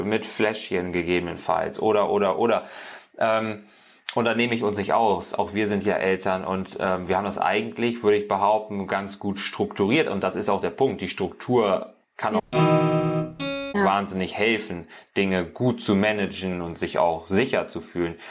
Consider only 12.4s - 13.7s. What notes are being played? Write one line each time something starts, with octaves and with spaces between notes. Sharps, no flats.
B2 D#3 E3
C#4